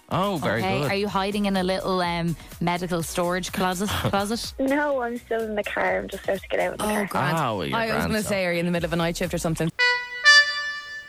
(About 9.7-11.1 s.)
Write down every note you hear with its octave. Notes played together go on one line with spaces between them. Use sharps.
B4
D5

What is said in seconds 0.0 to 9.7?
Oh, very okay, good. are you hiding in a little um, medical storage closet? closet? No, I'm still in the car. I'm just about to get out of the oh, car. Grant. Ah, well, you're I was grand, going to so. say, are you in the middle of a night shift or something?